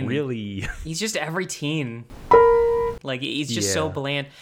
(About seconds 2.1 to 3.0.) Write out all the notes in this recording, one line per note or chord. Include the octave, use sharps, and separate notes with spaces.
A#4 B5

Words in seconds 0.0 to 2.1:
don't really. He's just every teen.